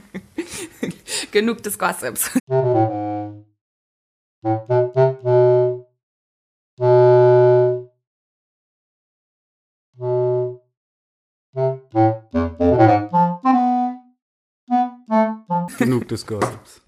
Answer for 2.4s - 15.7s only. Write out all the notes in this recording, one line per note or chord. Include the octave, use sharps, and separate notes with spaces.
C3
B2
A2
G#2
A2
B2
C3
B2
B2
B2
C3
A2
E2
F2
B2
A2
G#2
F3
C4
B3
B3
A3
F3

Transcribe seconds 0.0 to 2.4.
Genug des Gossips.